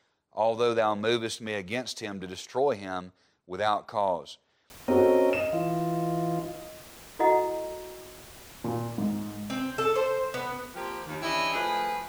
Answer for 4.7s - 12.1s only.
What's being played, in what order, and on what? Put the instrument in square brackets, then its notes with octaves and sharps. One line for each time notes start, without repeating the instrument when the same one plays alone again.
[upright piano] C4 F#4 A4 [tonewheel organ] C#4 A#4 D#5
[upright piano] D#5 E7
[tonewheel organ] E3 F4
[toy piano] E4 F#4 A4 D#5 F#5 A#5
[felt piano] A#2
G#2
[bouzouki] C4
A4
C5
B3
[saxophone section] F3 A#3 C4 G4
D#2
E3 C#4 D4 E4 G4 D#5
F3 A3 E4 G#4 B4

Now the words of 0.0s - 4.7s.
although thou movest me against him to destroy him without cause.